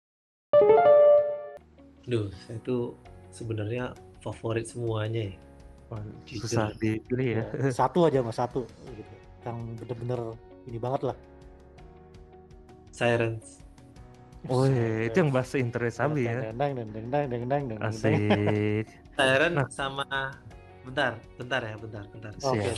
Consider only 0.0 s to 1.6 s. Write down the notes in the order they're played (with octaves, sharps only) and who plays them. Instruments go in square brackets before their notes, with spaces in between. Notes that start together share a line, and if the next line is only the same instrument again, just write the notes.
[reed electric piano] D5
G#4
A4
F5
D5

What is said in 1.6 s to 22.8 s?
Duh, saya tuh sebenarnya favorit semuanya ya. Jujur. susah dipilih ya. Iya. Satu aja mas satu gitu. Yang bener-bener ini banget lah. Sirens. Wih, itu yang bahasa interest Sabi ya. Deng deng deng deng deng. Asik. Siren Nah. sama bentar, bentar ya, bentar, bentar. Oke, Siap.